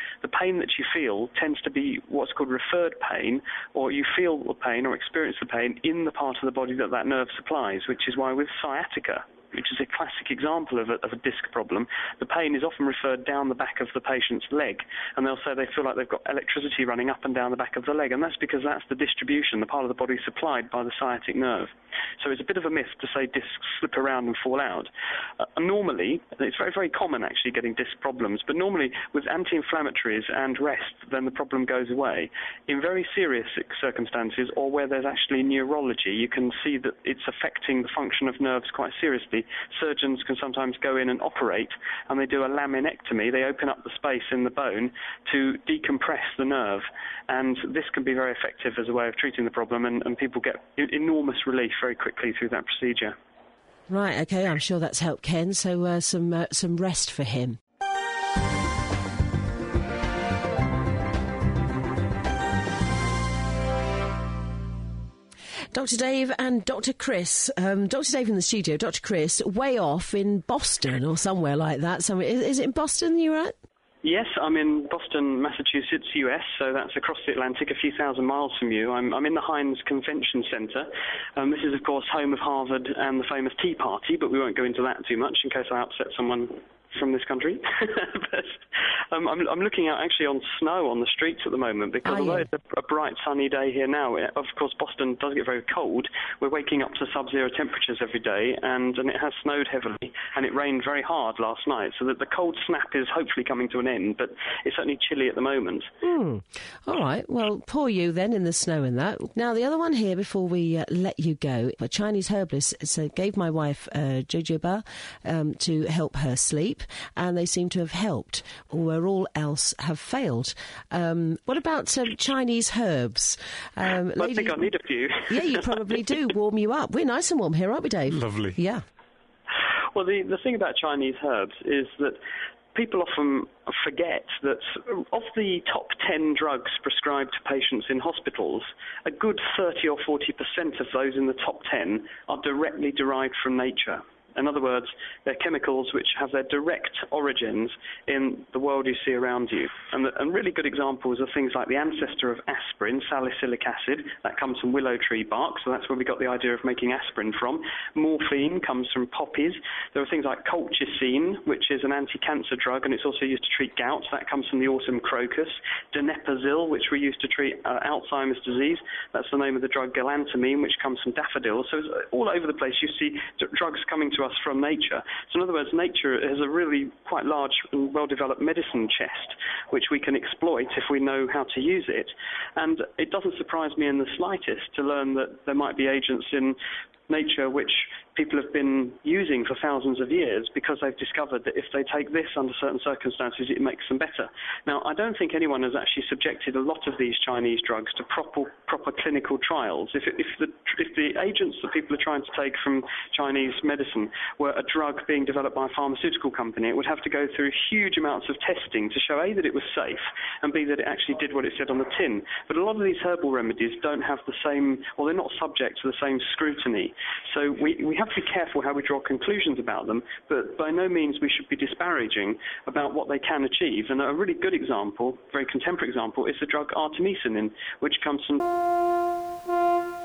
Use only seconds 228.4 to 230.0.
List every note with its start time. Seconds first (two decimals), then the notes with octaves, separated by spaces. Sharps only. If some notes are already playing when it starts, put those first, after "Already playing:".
Already playing: F4
229.48 F4